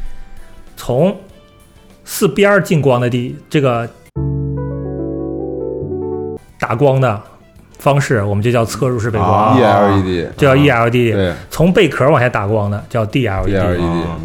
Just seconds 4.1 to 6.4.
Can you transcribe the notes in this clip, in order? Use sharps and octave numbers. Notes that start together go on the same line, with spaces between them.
C#2 C#3 F#3 C#4 E4 A4
B4
C#5
F#4
E4
F#4
G4
A4
F#2 D3 A3 D4
F#4
A4
F#4